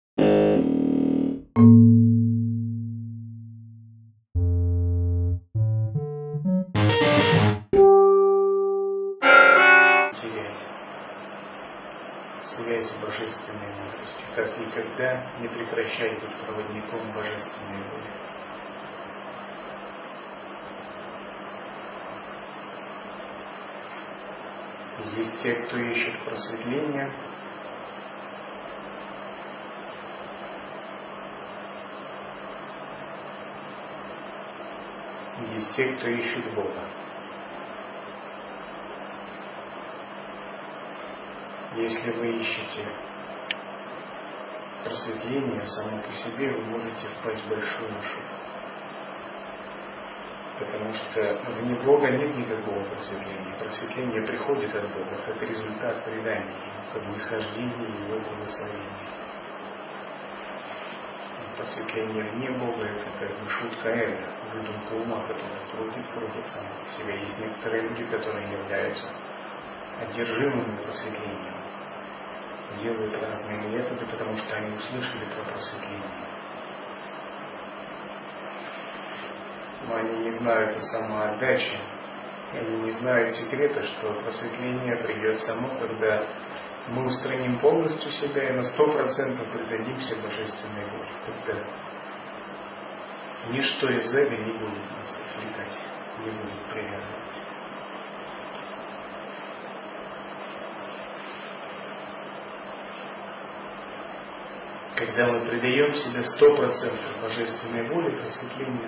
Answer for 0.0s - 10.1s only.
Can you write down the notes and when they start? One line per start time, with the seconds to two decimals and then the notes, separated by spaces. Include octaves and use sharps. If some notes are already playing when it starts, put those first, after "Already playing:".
0.17 G#1
0.56 D#1
1.56 A2 A#3
4.35 F2
5.55 A2
5.94 D3
6.45 F#3
6.75 G#2
6.89 A#4
7.01 B1 D4
7.16 G#2 A#4
7.32 D#2 G#2
7.73 G4
9.21 D3 F3 G3 C4 C#4 A#4
9.56 G3 C#4 D4 F#4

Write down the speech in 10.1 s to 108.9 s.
терять с божественной мудростью, как никогда не прекращать быть проводником божественной воли. Есть те, кто ищет просветления, есть те, кто ищет Бога. Если вы ищете просветление само по себе, вы можете впасть в большую ошибку. Потому что вне Бога нет никакого просветления. Просветление приходит от Бога как результат предания, как нисхождение Его благословения. Просветление вне Бога– это как бы шутка эго, выдумка ума, которая крутит, крутит сама по себе. Есть некоторые люди, которые являются одержимыми просветлением делают разные методы, потому что они услышали про просветление. Но они не знают о самоотдаче, они не знают секрета, что просветление придет само, когда мы устраним полностью себя и на сто процентов предадимся божественной воле, когда ничто из эго не будет нас отвлекать, не будет привязывать. Когда мы предаем себя сто процентов божественной воле, просветление